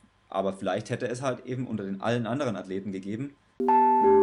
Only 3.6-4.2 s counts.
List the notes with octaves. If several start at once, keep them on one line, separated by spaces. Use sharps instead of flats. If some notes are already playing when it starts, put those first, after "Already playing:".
Already playing: B3 G4
A5
A3 D4 G4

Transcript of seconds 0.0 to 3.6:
aber vielleicht hätte es halt eben unter den allen anderen Athleten gegeben,